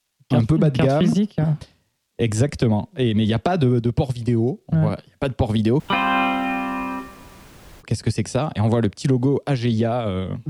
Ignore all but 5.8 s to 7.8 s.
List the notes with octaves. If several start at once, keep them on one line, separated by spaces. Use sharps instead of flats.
G3 C4 F4 C5